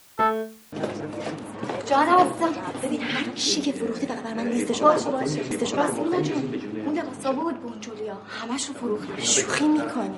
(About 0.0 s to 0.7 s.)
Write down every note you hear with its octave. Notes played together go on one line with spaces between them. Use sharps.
A3 A4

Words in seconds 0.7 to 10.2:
جان عزیزم ببین هر چی که فروختی فقط بر من لیستشو باشه باشه لیستشو راستی بر- مینا جون اون لباسا بود بونجولیا همشو فروختیم شوخی می‌کنی.